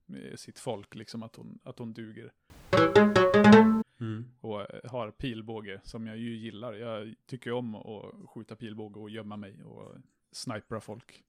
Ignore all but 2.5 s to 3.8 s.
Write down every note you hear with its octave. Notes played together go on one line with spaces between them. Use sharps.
F#3
E3
G#3
F#3
G#3
G#3
A3